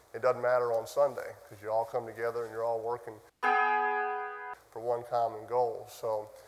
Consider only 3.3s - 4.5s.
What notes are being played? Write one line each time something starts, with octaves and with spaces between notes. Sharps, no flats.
B3 G#4 G5